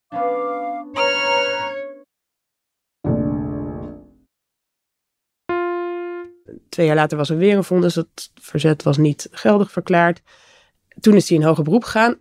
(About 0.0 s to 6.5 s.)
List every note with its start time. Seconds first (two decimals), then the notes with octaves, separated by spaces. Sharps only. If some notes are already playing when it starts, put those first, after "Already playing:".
0.12 B3 C#4 D4 F5 D6
0.96 B4 C#5 A#5 F6
3.04 F1 A#1 D3
5.49 F4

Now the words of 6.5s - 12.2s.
twee jaar later was er weer een vonnis. Dat verzet was niet geldig verklaard. Toen is hij in hoger beroep gegaan.